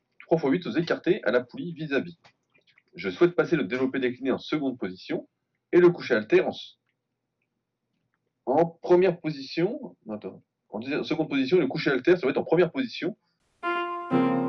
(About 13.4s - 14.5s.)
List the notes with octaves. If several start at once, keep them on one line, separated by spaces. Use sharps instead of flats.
F4
C#3 F3 A#3 C4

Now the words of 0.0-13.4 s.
3 x 8 aux écartés à la poulie vis-à-vis. Je souhaite passer le développé décliné en seconde position et le couché haltère en, en première position. Attends. En seconde position, le couché haltère, va être en première position